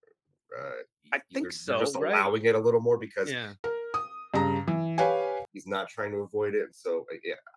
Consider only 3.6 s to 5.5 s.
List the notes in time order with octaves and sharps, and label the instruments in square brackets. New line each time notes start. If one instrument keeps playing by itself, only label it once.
[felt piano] A#4
D#6
G2 C#3 A#5
E3
G4 B4 C#5 F5 G#5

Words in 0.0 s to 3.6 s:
Uh, I think so, Just right? allowing it a little more because Yeah.